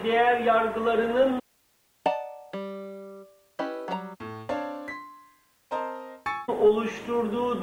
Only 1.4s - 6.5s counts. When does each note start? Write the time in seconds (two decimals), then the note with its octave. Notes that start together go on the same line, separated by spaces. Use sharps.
2.06 D5 D#5 F#5 A5 A#5
2.53 G3
3.59 C#4 E4 G4 B4 D#5
3.88 F#3 G3 A#4 A#5
4.20 A2
4.49 C4 D4 C#5 D5 F5 A5
4.88 C6 B6
5.71 C4 A#4 C5 D#5 A5 A#5
6.26 G#5 C#6 E6 A6 C#7